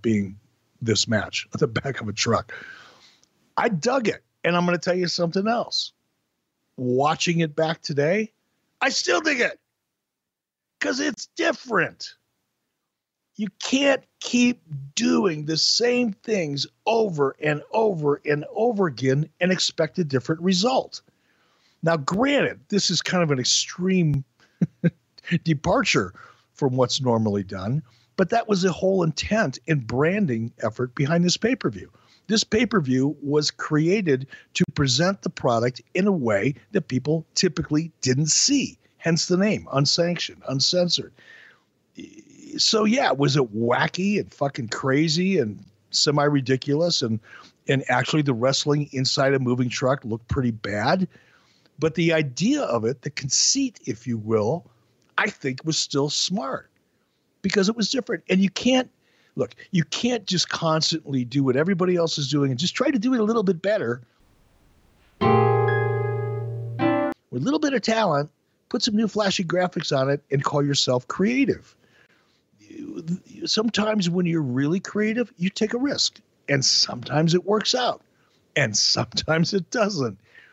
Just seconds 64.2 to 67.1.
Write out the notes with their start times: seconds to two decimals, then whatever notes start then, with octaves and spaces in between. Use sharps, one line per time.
65.21 A#2 A3 G4 G#4 C6
65.68 G#6
66.79 C4 D4 E4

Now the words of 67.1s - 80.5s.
with a little bit of talent, put some new flashy graphics on it, and call yourself creative. Sometimes when you're really creative, you take a risk, and sometimes it works out, and sometimes it doesn't.